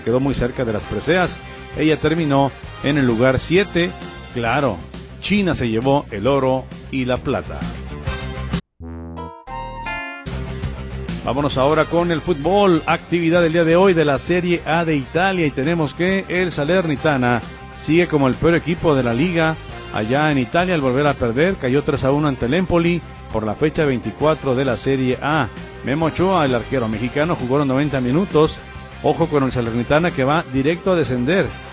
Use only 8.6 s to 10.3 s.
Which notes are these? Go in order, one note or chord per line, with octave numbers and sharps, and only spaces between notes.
E2
E4 A#4
D#1 C4 C5 A#5
C#4 E4 F4 A5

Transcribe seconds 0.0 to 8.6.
quedó muy cerca de las preseas. Ella terminó en el lugar 7. Claro, China se llevó el oro y la plata.